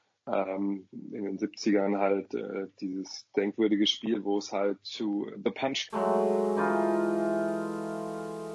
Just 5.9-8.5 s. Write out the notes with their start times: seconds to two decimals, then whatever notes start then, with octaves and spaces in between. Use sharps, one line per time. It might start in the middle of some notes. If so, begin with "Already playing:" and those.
5.92 F#3 G#3 A3
6.57 E3 D#4 F4